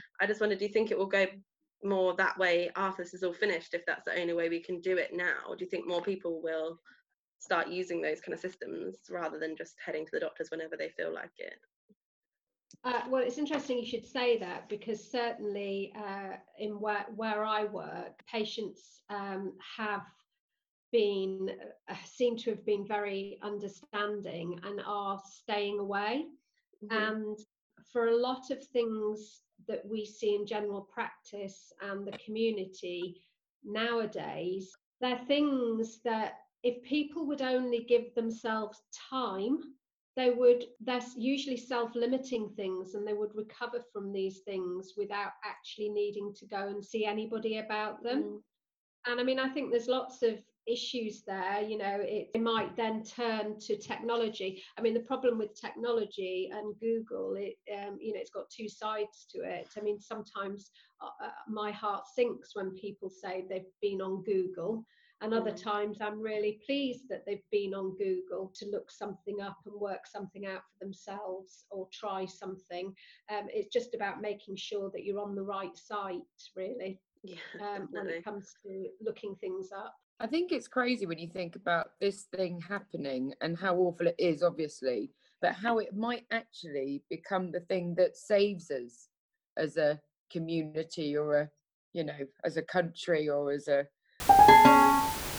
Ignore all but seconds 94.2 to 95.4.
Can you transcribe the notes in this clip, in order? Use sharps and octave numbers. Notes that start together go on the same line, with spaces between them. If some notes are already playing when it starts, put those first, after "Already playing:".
G5
G#5
G#4 A5
C#4